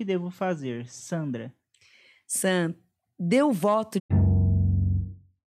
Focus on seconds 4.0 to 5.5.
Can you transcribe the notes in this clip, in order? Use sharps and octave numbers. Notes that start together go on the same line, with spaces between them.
F#1 C#2 F#2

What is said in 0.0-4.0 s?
devo fazer, Sandra? Sam, dê o voto